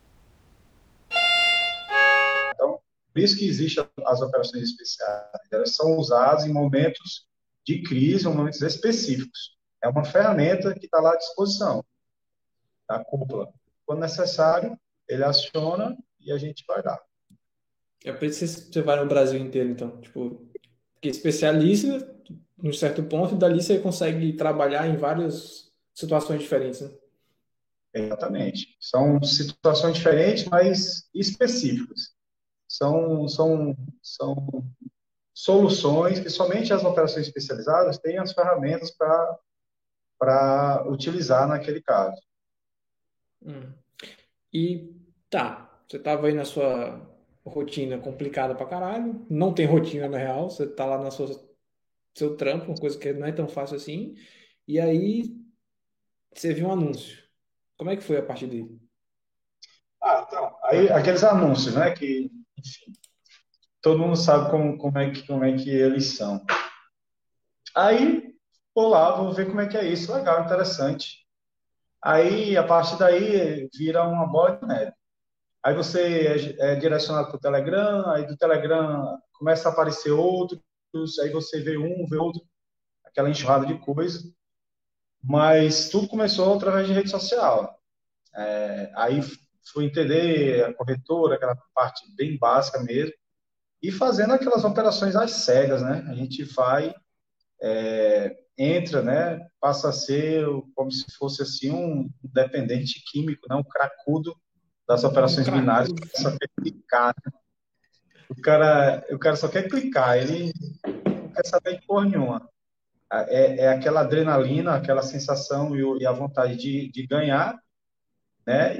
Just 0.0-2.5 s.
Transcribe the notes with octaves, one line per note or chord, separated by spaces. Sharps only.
F5
G#4 C#5